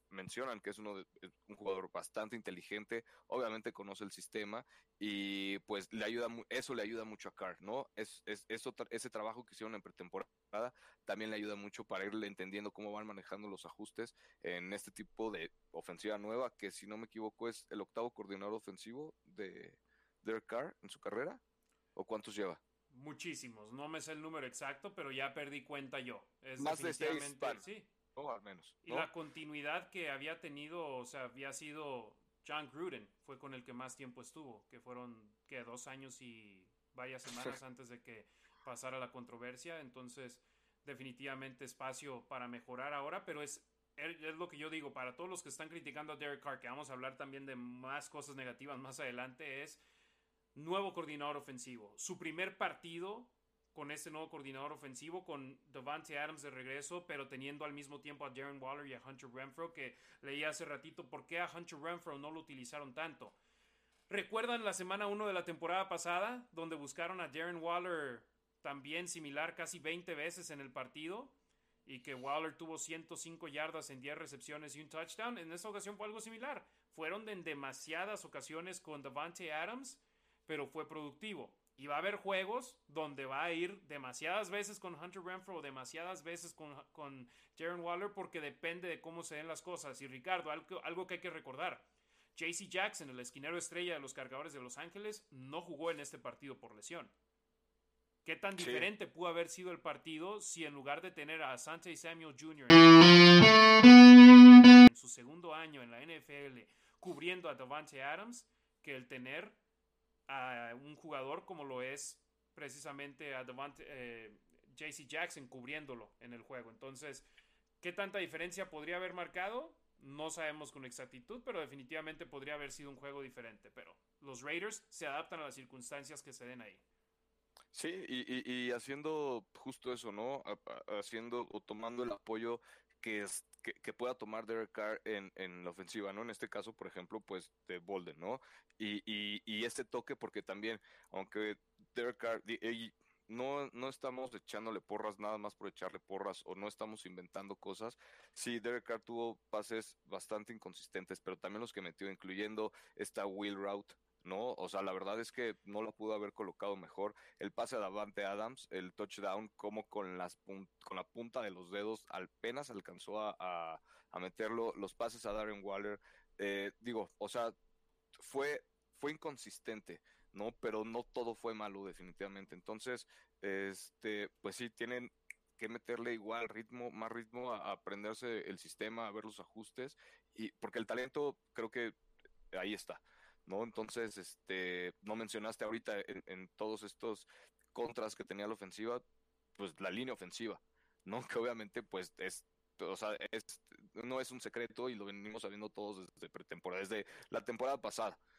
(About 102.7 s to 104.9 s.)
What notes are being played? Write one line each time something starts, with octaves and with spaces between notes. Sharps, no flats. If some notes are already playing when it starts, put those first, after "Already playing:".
Already playing: E3
F3
A3
B3
B3